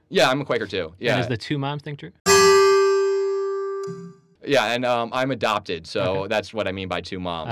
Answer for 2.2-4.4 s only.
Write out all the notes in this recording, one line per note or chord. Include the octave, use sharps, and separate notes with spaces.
G4 G#5 A5 B5 C6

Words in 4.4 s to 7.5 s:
yeah. And um, I'm adopted. So Okay. that's what I mean by two moms.